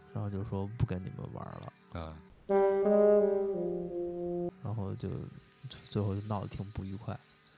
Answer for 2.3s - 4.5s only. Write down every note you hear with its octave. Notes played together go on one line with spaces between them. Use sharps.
G3
G#3
G3
F3
F3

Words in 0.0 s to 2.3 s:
然后就说不跟你们玩了，啊。